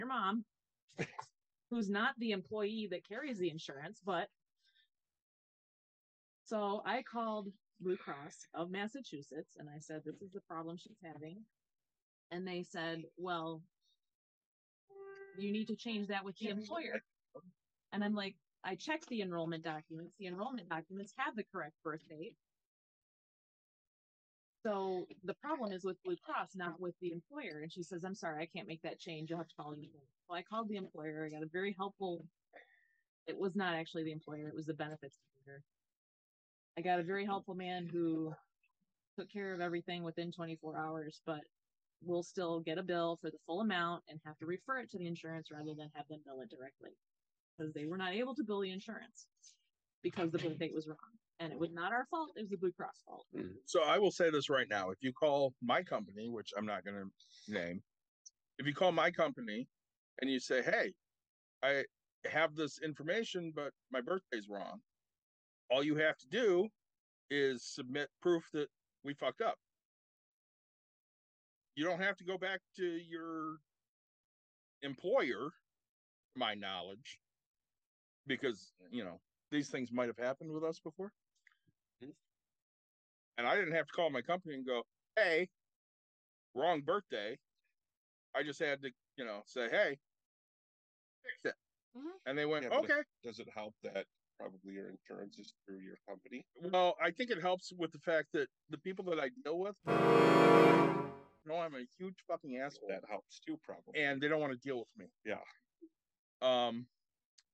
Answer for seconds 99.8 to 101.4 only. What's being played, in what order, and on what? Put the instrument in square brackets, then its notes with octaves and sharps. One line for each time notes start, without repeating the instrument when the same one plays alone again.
[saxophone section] F#2 C#3 E3 G3 A#3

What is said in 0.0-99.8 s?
your mom, who's not the employee that carries the insurance, but so I called Blue Cross of Massachusetts and I said, This is the problem she's having. And they said, Well, you need to change that with the employer. And I'm like, I checked the enrollment documents. The enrollment documents have the correct birth date. So the problem is with Blue Cross, not with the employer. And she says, I'm sorry, I can't make that change. You'll have to call the employer. So I called the employer. I got a very helpful, it was not actually the employer, it was the benefits manager. I got a very helpful man who took care of everything within 24 hours, but we'll still get a bill for the full amount and have to refer it to the insurance rather than have them bill it directly because they were not able to bill the insurance because the birth date was wrong. And it was not our fault, it was the Blue Cross fault. Mm-hmm. So I will say this right now. If you call my company, which I'm not going to name, if you call my company and you say, hey, I have this information, but my birthday's wrong, all you have to do is submit proof that we fucked up. You don't have to go back to your employer, my knowledge, because, you know, these things might have happened with us before. And I didn't have to call my company and go, hey, wrong birthday. I just had to, you know, say, hey, fix it. Mhm. And they went, Yeah, but if- okay. Does it help that probably your insurance is through your company? Well, I think it helps with the fact that the people that I deal with